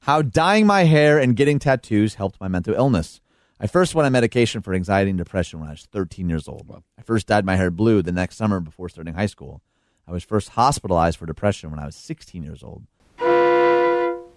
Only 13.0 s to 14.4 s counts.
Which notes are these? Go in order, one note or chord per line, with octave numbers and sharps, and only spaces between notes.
F4 B4